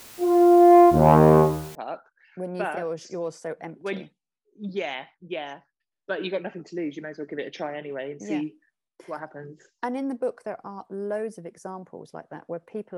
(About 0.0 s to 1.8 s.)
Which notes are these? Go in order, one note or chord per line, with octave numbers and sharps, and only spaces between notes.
F4
D#2